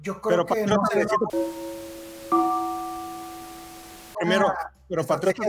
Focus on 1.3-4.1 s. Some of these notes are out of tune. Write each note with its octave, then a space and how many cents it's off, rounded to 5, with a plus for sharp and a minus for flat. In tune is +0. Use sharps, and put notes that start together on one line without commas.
E4 +20 C#5 -10
E4 +20 F#5 +0 D6 +0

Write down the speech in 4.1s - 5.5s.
primero. Pero Patriotas.